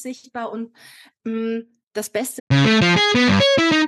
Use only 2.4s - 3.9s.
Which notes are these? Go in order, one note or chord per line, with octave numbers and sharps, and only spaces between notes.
C#3
A3
F3
G#4
B3
G2
C#5
E4
D#4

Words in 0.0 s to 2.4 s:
sichtbar und mh, das Beste